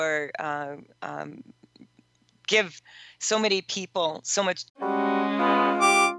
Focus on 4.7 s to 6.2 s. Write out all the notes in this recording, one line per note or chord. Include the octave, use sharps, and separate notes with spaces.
G3 G#3 C#4 F#4
B3 F4
G4 D6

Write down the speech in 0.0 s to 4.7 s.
are, uh, um, give so many people so much